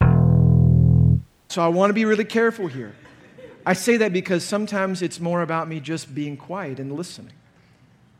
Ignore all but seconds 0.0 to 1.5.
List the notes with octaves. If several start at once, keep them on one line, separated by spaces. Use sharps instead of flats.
E1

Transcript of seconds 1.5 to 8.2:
So I want to be really careful here. I say that because sometimes it's more about me just being quiet and listening.